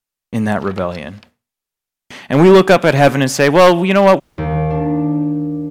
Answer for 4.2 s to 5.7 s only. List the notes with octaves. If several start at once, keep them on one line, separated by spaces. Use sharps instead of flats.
D#2
D4